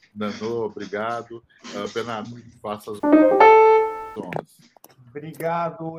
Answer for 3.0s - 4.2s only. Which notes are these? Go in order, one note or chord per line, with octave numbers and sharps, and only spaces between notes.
D4
D#4
C5
G4
A4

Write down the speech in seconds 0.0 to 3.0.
Danô, obrigado. Uh, Bernardo, faça as